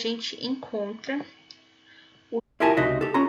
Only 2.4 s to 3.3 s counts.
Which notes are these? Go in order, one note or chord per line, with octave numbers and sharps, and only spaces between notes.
E4 F4 G4 A#4 G#5 A5
C#2 C3 D#4 F#4 D#5 E5
G4 A4
C#4 F4 A#5